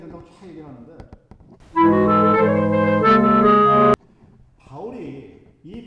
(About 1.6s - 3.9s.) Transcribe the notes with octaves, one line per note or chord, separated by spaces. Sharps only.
G#2 E3 G#3 E4
F#4
A4
A4
A4
G#2 E3 G#3 C5
C#5
C5
C5
C5
D#2 C#3 G#3 A4
A4
G#4
D#2 C#3 G#3